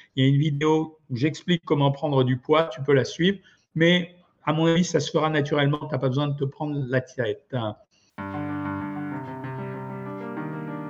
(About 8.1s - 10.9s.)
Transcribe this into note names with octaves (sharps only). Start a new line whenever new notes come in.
G2
D3
D4
G2
G2
D3
C3
C3
C3
G3
C3
G3
D4
A#3
D#3
A#3
D4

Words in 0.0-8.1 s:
il y a une vidéo où j'explique comment prendre du poids, tu peux la suivre, mais à mon avis, ça se fera naturellement. Tu n'as pas besoin de te prendre la tirette.